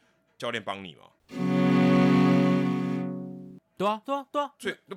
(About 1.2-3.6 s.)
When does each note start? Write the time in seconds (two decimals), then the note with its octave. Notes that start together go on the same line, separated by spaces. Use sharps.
1.34 C#3 F#3 B3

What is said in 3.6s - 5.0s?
对啊，对啊，对啊，所以